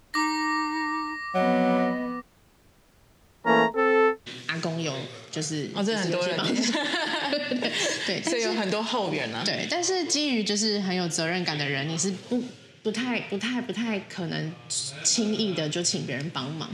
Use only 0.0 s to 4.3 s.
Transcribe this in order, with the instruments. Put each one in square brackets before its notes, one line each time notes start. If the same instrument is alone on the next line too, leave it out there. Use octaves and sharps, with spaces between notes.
[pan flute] D#4 [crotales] D6 A#6
[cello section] F2 B3 [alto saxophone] F#3 [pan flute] D#5
[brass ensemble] E3 A3 A#3 C#4 A#5
C4 A4